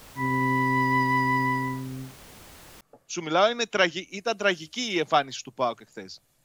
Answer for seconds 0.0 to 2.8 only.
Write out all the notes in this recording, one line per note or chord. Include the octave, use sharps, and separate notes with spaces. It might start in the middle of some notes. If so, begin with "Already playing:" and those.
C3 B5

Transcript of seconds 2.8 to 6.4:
Σου μιλάω, είναι τραγι... ήταν τραγική η εμφάνιση του ΠΑΟΚ εχθές.